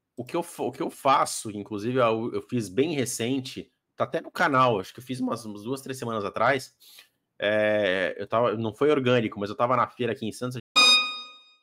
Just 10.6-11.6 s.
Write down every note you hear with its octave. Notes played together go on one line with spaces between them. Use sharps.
D#6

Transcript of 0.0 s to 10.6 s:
o, que eu, o que eu faço, inclusive, eu, eu fiz bem recente, tá até no canal, acho que eu fiz umas, umas duas, três semanas atrás. É, eu tava, não foi orgânico, mas eu tava na feira aqui em Santos, a